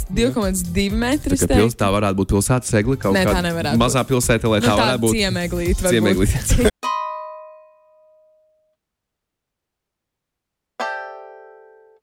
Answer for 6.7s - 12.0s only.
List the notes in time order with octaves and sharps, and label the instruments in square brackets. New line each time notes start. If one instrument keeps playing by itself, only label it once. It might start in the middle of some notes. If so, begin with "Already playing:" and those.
[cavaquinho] D#5 B5 C6
[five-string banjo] G4 A4 C5 D5 E5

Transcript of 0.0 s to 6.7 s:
2,2 metri. Tā, pils, tā varētu būt pilsētas egli. Kaut Nē, tā nevarētu būt. Mazā pilsēta, lai Nu, tā tā varētu būt. ciemeglīte. Ciemeglīte.